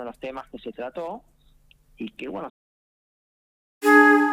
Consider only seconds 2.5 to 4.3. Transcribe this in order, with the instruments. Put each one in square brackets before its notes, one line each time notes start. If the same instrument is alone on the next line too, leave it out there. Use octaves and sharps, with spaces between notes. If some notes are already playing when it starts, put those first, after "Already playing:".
[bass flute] D4 [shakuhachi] G#4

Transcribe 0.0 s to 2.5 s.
de los temas que se trató y que bueno